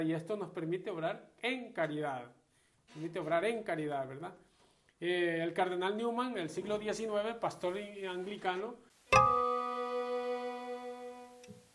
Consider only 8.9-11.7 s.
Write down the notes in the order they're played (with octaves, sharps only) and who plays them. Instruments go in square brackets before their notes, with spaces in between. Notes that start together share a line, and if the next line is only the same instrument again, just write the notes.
[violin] B3 B4 [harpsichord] C5 G#5 [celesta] D6 D#6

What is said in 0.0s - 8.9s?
Y esto nos permite obrar en caridad permite obrar en caridad, ¿verdad? Eh, el cardenal Newman, del siglo XIX, pastor anglicano,